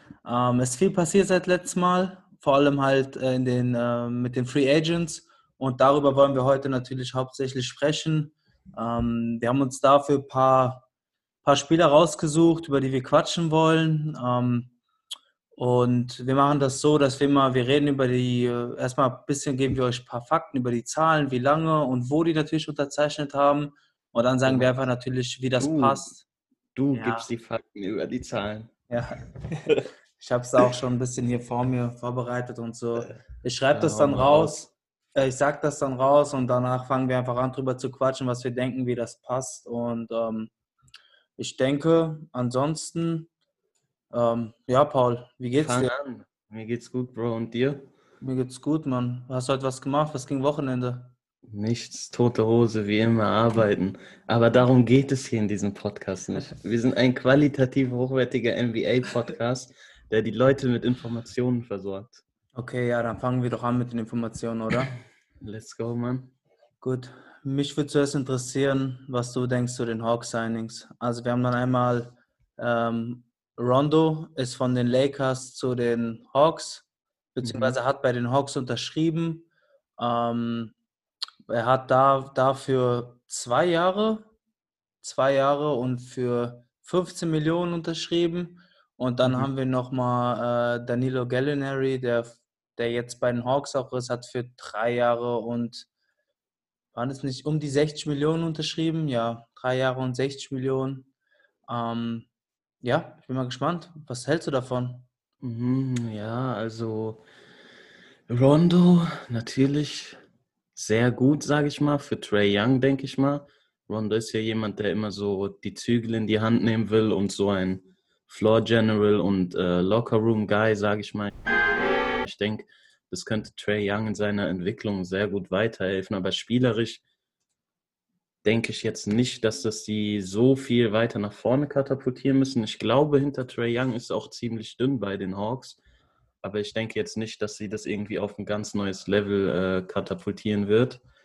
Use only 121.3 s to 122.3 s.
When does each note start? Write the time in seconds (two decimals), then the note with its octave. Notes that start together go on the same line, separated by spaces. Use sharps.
121.46 A#3 F4 G#4 G5 G6 G#6
121.76 B3 C#4 G4 A4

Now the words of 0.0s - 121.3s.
Ähm, es ist viel passiert seit letztem Mal, vor allem halt äh, in den, äh, mit den Free Agents. Und darüber wollen wir heute natürlich hauptsächlich sprechen. Ähm, wir haben uns dafür ein paar, paar Spieler rausgesucht, über die wir quatschen wollen. Ähm, und wir machen das so, dass wir mal, wir reden über die, äh, erstmal ein bisschen geben wir euch ein paar Fakten über die Zahlen, wie lange und wo die natürlich unterzeichnet haben. Und dann sagen wir einfach natürlich, wie das Du, passt. du Ja. gibst die Fakten über die Zahlen. Ja. Ich habe es auch schon ein bisschen hier vor mir vorbereitet und so. Ich schreibe das dann raus. Äh, Ich sag das dann raus und danach fangen wir einfach an, drüber zu quatschen, was wir denken, wie das passt. Und ähm, ich denke, ansonsten, ähm, ja, Paul, wie geht's Fang dir? an. Mir geht's gut, Bro. Und dir? Mir geht's gut, Mann. Hast du heute was gemacht? Was ging Wochenende? Nichts, tote Hose, wie immer arbeiten. Aber darum geht es hier in diesem Podcast nicht. Wir sind ein qualitativ hochwertiger NBA-Podcast, der die Leute mit Informationen versorgt. Okay, ja, dann fangen wir doch an mit den Informationen, oder? Let's go, Mann. Gut, mich würde zuerst interessieren, was du denkst zu den Hawks-Signings. Also wir haben dann einmal ähm, Rondo ist von den Lakers zu den Hawks, beziehungsweise hat bei den Hawks unterschrieben. Ähm, er hat da dafür zwei Jahre, zwei Jahre und für 15 Millionen unterschrieben. Und dann Mhm. haben wir nochmal äh, Danilo Gallinari, der, der jetzt bei den Hawks auch ist, hat für drei Jahre und waren es nicht um die 60 Millionen unterschrieben? Ja, drei Jahre und 60 Millionen. Ähm, ja, ich bin mal gespannt. Was hältst du davon? Mhm, ja, also Rondo natürlich sehr gut, sage ich mal, für Trey Young, denke ich mal. Rondo ist ja jemand, der immer so die Zügel in die Hand nehmen will und so ein Floor General und äh, Locker Room Guy, sage ich mal.